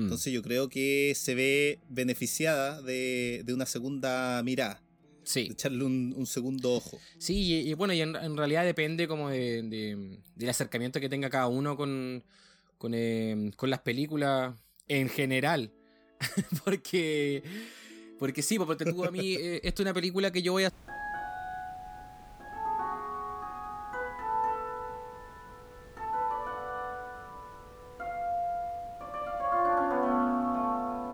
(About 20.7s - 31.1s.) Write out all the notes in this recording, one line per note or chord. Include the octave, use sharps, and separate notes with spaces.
G#5
F#5
G#5
A4
G#4
F#4
G#4
G#4
B4
A4
A4
A4
B4
D5
F#5
F5
D5
D5
F5
C#5
F4
D4
C#4
B3
A3
A3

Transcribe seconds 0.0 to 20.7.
Entonces yo creo que se ve beneficiada de, de una segunda mirada. Sí. De echarle un, un segundo ojo. Sí, y, y bueno, y en, en realidad depende como de, de- del acercamiento que tenga cada uno con, con, eh, con las películas en general. porque, porque sí, porque tú a mí, eh, esto es una película que yo voy a